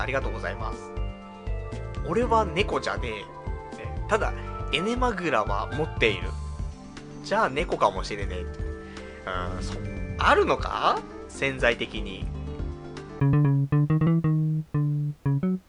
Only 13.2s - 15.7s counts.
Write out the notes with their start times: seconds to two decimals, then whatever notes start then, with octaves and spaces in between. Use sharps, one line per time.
13.21 C#3
13.33 D3
13.45 C#3
13.72 D3
13.90 D#3
14.01 D#3
14.07 E3
14.24 D#3
14.74 D3
15.26 C#3
15.43 F#3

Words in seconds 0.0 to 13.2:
ありがとうございます。俺は猫じゃねえ。ただ、エネマグラは持っている。じゃあ猫かもしれねえ。うん、そ、あるのか？潜在的に。